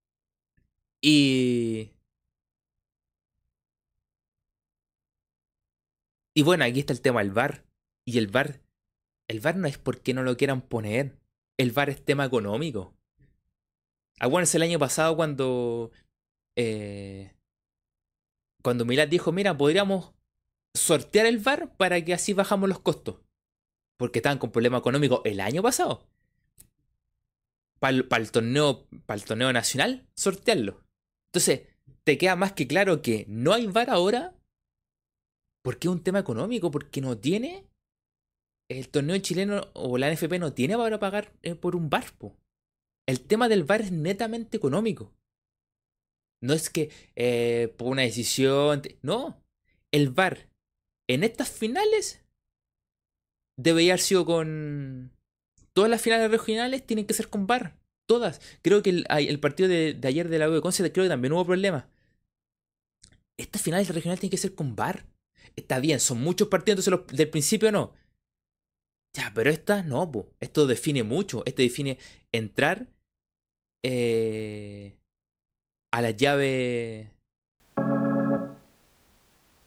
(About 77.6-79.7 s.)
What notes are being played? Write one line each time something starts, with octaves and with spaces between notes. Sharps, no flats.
C#3 F#3 A3 C#4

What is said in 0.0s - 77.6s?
Y... Y bueno, aquí está el tema del VAR. Y el VAR, el VAR no es porque no lo quieran poner. El VAR es tema económico. Acuérdense el año pasado cuando... Eh, cuando Milad dijo, mira, podríamos sortear el VAR para que así bajamos los costos. Porque estaban con problema económico el año pasado. Para el, torneo, el torneo nacional, sortearlo. Entonces, te queda más que claro que no hay VAR ahora porque es un tema económico, porque no tiene el torneo chileno o la NFP no tiene para pagar eh, por un VAR. El tema del VAR es netamente económico. No es que eh, por una decisión. No. El VAR en estas finales debería haber sido con. Todas las finales regionales tienen que ser con VAR. Todas. Creo que el, partido de, ayer de la U de Conce creo que también hubo problemas. Estas finales regionales tienen que ser con VAR. Está bien, son muchos partidos, entonces del principio no. Ya, pero esta no, esto define mucho. Esto define entrar eh, a la llave.